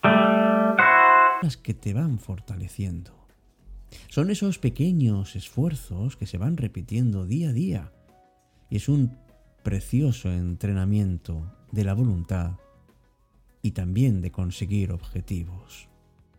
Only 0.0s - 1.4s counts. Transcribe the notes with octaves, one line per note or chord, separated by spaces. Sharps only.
G3 A3
E4 F#4 C5 F#5